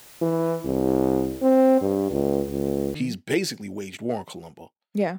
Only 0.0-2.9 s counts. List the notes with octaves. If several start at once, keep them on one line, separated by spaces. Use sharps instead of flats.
E3
C2
C4
G2
C#2
C#2